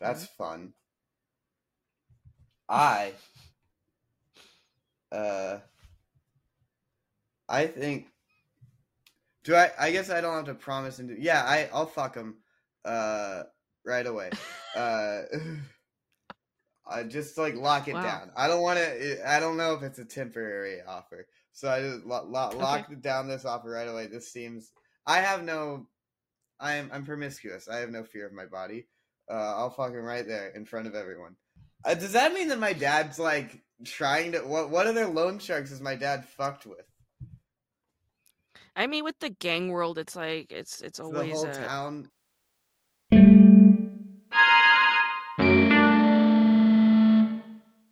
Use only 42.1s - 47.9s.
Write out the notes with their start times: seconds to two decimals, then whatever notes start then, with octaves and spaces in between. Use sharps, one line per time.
43.12 G3 A3
44.35 A#5 C6 D#6 F6 F#6 G#6
45.39 F#2 A3 A#4 D7
45.71 D4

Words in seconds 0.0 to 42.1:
That's fun. I uh I think do I I guess I don't have to promise and do yeah, I I'll fuck him uh right away. uh I just like lock it Wow. down. I don't want to I don't know if it's a temporary offer. So I just lo- lo- Okay. lock down this offer right away. This seems I have no I'm I'm promiscuous. I have no fear of my body. Uh, I'll fuck him right there in front of everyone. Uh, does that mean that my dad's like trying to what what other loan sharks is my dad fucked with? I mean with the gang world it's like it's it's always The whole a town.